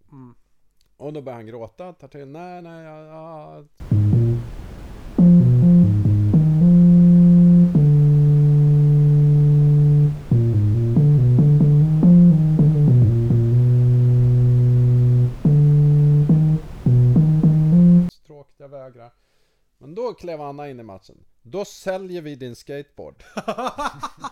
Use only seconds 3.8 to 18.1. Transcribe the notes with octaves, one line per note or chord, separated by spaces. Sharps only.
G#2
A#2
F3
B2
F3
G#2
G#2
D#3
F3
D3
A#2
G#2
A#2
D3
B2
D3
D3
D#3
F3
D#3
D3
D#3
D3
B2
G#2
A#2
A#2
B2
D3
D#3
B2
D#3
D#3
F3